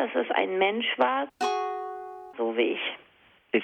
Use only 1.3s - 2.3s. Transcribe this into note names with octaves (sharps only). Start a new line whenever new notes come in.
F#4 G#4 C#6